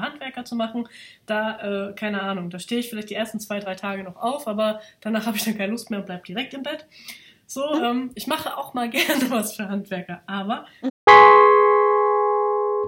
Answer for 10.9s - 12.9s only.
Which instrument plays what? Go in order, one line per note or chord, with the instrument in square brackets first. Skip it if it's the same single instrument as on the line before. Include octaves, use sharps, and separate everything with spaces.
[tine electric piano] G#4 B4 G#5 C6 C#6 B6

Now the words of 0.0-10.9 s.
Handwerker zu machen. Da, äh, keine Ahnung, da stehe ich vielleicht die ersten zwei, drei Tage noch auf, aber danach habe ich dann keine Lust mehr und bleibe direkt im Bett. So, mhm. ähm, ich mache auch mal gerne was für Handwerker, aber mhm.